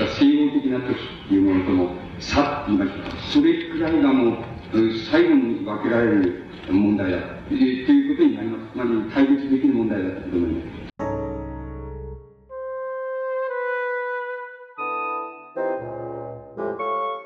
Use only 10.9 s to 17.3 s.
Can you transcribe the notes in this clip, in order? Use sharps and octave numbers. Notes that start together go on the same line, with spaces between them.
C2 G#2 F#3 G3 C#4 G#4 A4 A#5
C5
B4
D3 B3 E4 A5 D#6
E3 C4 D#4 F4 G4 C5
C#2 A#2
F2 A2 E3 G#3 G4
A4 C#5 F5 C#6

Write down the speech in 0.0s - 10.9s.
西洋的な都市っていうものとの差って言いましたそれくらいがもう、最後に分けられる問題だ。ということになります。つまり、対立できる問題だと思います。